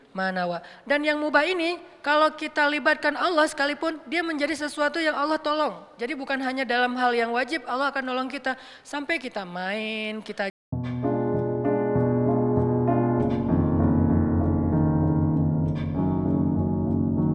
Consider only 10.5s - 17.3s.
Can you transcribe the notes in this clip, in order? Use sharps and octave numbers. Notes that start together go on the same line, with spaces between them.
B2
G#3 D4 F4
B2
G#3 D4 F4
B2
G#3 D4 F4
B2
G#3 D4 F4
F#1
F2 D#3
F#1
F2 D#3
F#1
F2 D#3
F#1
F2 D#3
F#1
F#2 D#3 F#3
F#1
F#2 D#3 F#3
F#1
D#3 F#3